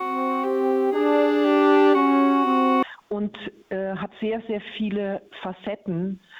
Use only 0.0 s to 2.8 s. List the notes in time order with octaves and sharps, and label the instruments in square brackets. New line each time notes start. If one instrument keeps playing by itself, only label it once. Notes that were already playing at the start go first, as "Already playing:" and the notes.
Already playing: [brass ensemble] C4 [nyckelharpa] F#4
[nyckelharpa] G4
[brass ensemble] D4 [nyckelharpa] G#4
[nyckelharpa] G4
[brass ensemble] C#4 [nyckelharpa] F#4
[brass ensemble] C4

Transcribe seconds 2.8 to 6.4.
und äh, hat sehr, sehr viele Facetten.